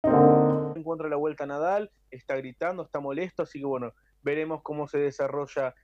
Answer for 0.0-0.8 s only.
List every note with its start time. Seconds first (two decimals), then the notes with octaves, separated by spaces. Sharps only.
0.04 D#4
0.07 C4
0.10 A#3
0.13 D3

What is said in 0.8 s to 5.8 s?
encuentra la vuelta a Nadal, está gritando, está molesto, así que bueno, veremos cómo se desarrolla